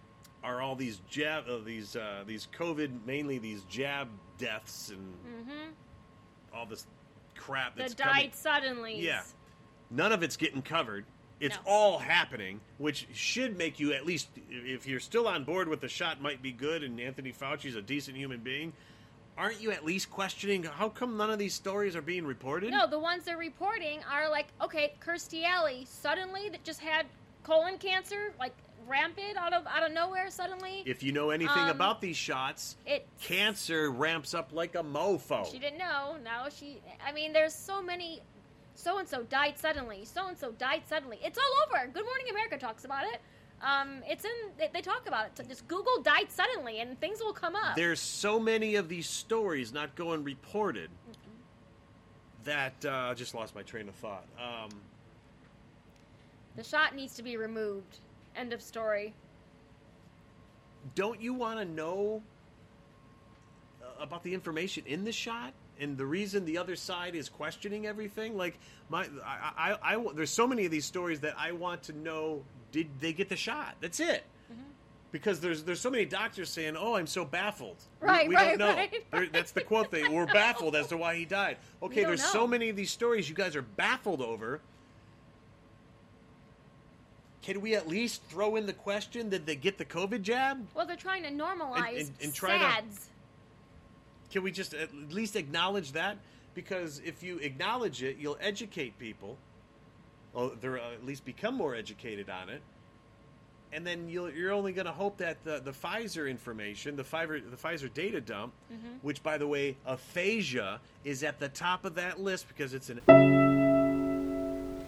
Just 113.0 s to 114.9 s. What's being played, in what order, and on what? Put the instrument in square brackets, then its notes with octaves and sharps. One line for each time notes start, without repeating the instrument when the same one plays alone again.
[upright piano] C#3 F#3 E5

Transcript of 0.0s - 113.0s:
are all these jab, uh, these uh, these COVID, mainly these jab deaths and all this crap The that's died coming. suddenly. Yeah. None of it's getting covered. It's No. all happening, which should make you at least, if you're still on board with the shot, might be good, and Anthony Fauci's a decent human being. Aren't you at least questioning how come none of these stories are being reported? No, the ones they're reporting are like, okay, Kirstie Alley suddenly that just had colon cancer, like rampant out of out of nowhere suddenly. If you know anything Um, about these shots, it cancer ramps up like a mofo. she didn't know. Now she I mean, there's so many so and so died suddenly. So and so died suddenly. It's all over. Good Morning America talks about it. Um, it's in they, they talk about it. So just Google died suddenly and things will come up. There's so many of these stories not going reported that uh, I just lost my train of thought. Um, the shot needs to be removed. End of story. don't you want to know uh, about the information in the shot and the reason the other side is questioning everything. Like my, I, I, I there's so many of these stories that I want to know. Did they get the shot? That's it. Mm-hmm. Because there's there's so many doctors saying, "Oh, I'm so baffled." We- Right, we, right, don't know. right, There- That's the quote. They we're baffled as to why he died. Okay, there's know. so many of these stories you guys are baffled over. Can we at least throw in the question? Did they get the COVID jab? Well, they're trying to normalize and- and try to- SADS. Can we just at least acknowledge that? Because if you acknowledge it, you'll educate people. Oh, or they'll uh, at least become more educated on it. And then you'll, you're only going to hope that the, the Pfizer information, the Pfizer, the Pfizer data dump, mm-hmm. which, by the way, aphasia is at the top of that list because it's in